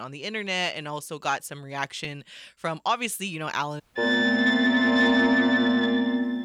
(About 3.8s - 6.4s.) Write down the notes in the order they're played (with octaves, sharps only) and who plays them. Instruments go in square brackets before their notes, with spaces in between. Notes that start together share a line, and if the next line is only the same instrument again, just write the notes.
[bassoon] A#2 [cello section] A3 C4 [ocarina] B3 [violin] A6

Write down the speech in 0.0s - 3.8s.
on the internet and also got some reaction from obviously, you know, Alan